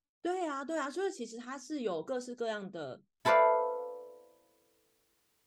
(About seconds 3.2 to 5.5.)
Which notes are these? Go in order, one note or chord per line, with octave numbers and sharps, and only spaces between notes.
E4 A4 B4 C5 D5 F5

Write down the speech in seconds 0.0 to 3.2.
对啊，对啊，所以其实它是有各式各样的。